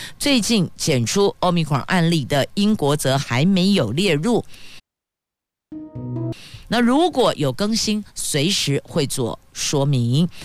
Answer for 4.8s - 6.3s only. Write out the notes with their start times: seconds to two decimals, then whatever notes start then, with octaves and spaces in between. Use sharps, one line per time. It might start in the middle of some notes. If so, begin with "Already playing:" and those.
5.72 D#4
5.95 B2
6.16 E4